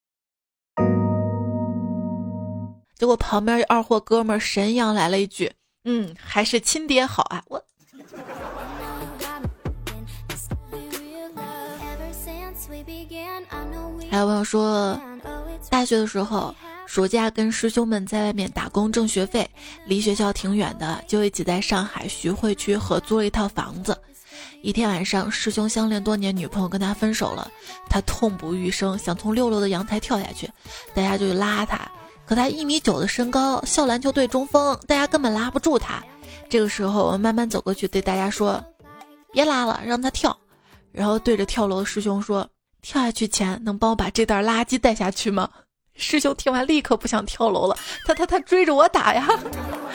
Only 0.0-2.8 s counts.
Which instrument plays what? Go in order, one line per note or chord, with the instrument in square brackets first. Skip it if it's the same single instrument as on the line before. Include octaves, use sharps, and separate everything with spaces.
[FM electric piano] G#2 F#3 A#3 B3 D#5 A#5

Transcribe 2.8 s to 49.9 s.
结果旁边二货哥们神阳来了一句：“嗯，还是亲爹好啊。”我。还有朋友说，大学的时候，暑假跟师兄们在外面打工挣学费，离学校挺远的，就一起在上海徐汇区合租了一套房子。一天晚上，师兄相恋多年女朋友跟他分手了，他痛不欲生，想从六楼的阳台跳下去，大家就去拉他，可他一米九的身高，校篮球队中锋，大家根本拉不住他。这个时候，我慢慢走过去，对大家说：“别拉了，让他跳。”然后对着跳楼的师兄说。跳下去前能帮我把这袋垃圾带下去吗？师兄听完立刻不想跳楼了，他他他追着我打呀！